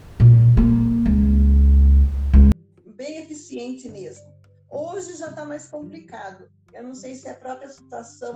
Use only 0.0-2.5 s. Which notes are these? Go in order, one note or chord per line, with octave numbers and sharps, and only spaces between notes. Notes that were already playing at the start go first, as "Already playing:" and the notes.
A#2
A#3
C#2
C#2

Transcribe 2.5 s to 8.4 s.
bem eficiente mesmo. Hoje já está mais complicado. Eu não sei se é a própria situação